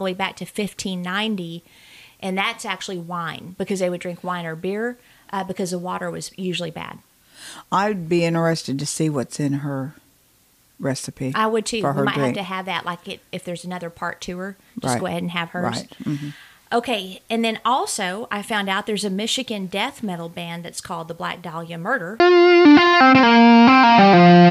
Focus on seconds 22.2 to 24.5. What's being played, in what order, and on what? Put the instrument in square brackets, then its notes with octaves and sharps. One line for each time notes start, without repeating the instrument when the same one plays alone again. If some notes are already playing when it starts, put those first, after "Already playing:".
Already playing: [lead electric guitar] F4
D4
F4
C4
C4
A#3
C4
A#3
G3
F3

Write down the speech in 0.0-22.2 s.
way back to 1590, and that's actually wine because they would drink wine or beer uh, because the water was usually bad. I'd be interested to see what's in her recipe. I would too. For We might have to have that, like it, if there's another part to her, just Right. go ahead and have hers. Right. Mhm. Okay, and then also I found out there's a Michigan death metal band that's called the Black Dahlia Murder.